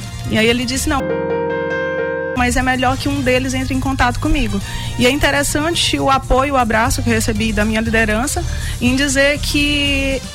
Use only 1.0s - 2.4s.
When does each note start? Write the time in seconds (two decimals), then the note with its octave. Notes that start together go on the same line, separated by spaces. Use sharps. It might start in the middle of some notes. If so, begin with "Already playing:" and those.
Already playing: F2 D#3 G3 C5
1.10 A#4
1.30 A#4
1.50 C5
1.70 C5
1.98 A#4